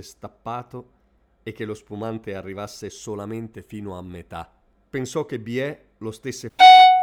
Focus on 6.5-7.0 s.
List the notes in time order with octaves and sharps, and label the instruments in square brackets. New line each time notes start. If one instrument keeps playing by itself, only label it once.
[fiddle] F#5